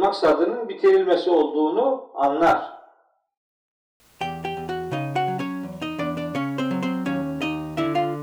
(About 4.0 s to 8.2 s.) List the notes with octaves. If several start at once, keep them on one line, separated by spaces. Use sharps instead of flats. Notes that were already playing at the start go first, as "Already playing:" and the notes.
E2 G4 G5
G4 G5
E2
F#4 F#5
C#3 D#4 D#5
F#4 F#5
F#3
C#4 C#5
E2
D#4 D#5
E2 D4 D5
D4 D5
C#3 C#4 C#5
C4 C5
F#3
C4 C5
D#2 C#4 C#5
D#2 D#4 D#5
D3 E4 E5
F4 F5